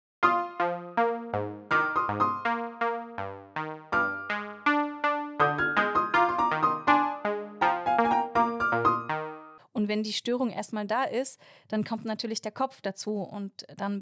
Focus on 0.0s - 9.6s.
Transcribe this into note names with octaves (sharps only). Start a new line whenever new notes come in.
F4 C6 D#6
F3
A#3
G#2
D#3 D6 F6
C6 D#6
G#2
C6 D#6
A#3
A#3
G2
D#3
G2 D6 F6
G#3
D4
D4
D3 D#6 G6
F6 G#6
G#3 D#6 G6
C6 D#6
F4 A#5 D6
C6
A#5 D6
D#3
C6 D#6
D4 G#5 C6
G#3
F3 G5 A#5
F5 G#5
A#3
G#5
G5 A#5
A#3 A#5 D6
D6 F6
A#2
C6 D#6
D#3